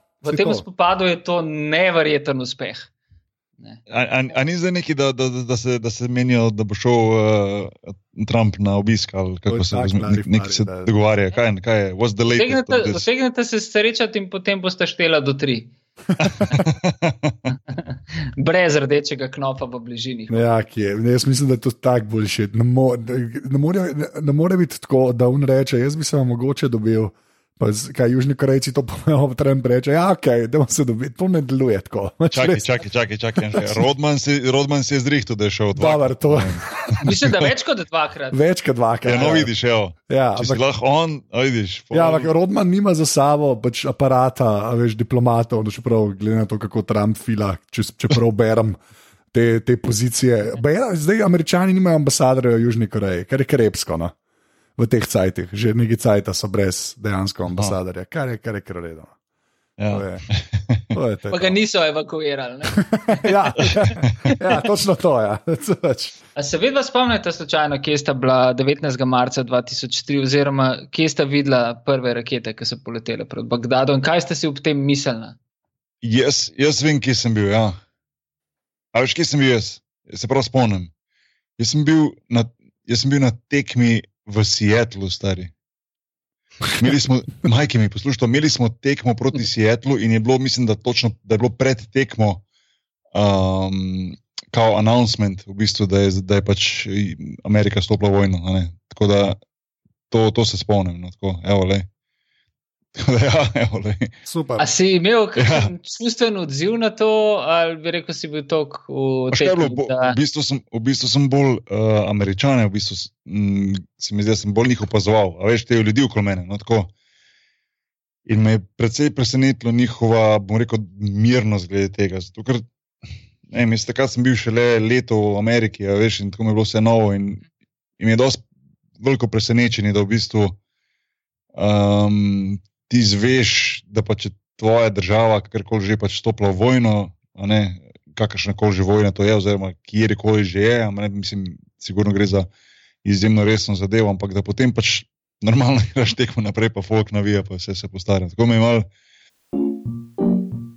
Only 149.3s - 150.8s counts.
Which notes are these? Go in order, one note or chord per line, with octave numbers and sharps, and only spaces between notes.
A3 C#4 F4
A#2
F#3 A#3 D4 G4
A#2